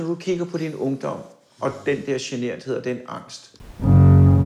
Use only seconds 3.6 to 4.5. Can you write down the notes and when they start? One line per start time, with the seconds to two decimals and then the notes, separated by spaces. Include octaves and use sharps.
3.81 F#1 C#3